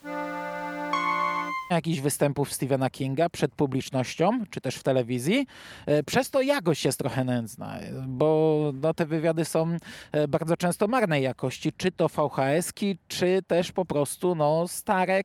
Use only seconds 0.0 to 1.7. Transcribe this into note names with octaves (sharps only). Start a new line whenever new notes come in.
F3 D4
C6 C#6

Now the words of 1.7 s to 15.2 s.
jakichś występów Stephena Kinga przed publicznością, czy też w telewizji. E, przez to jakość jest trochę nędzna, bo no, te wywiady są e, bardzo często marnej jakości, czy to VHS-ki, czy też po prostu no, stare,